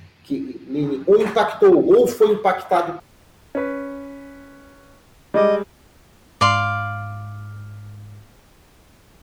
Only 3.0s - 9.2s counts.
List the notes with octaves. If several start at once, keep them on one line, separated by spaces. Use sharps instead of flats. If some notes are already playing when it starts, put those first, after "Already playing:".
C#4 B4
G3 G#3 D#5 D6
G#2 D5 F5 C6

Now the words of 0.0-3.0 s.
que ou impactou ou foi impactado